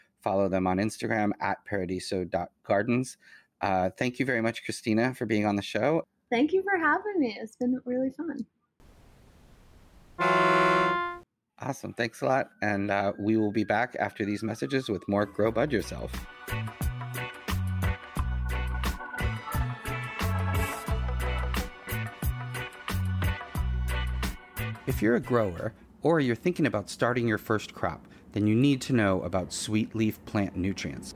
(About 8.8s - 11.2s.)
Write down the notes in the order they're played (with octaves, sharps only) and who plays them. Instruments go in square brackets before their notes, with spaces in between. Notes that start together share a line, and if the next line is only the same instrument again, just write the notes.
[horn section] E3 F#3 [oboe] F4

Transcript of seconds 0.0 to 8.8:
follow them on Instagram at paradiso.gardens. Uh, thank you very much, Christina, for being on the show. Thank you for having me. It's been really fun.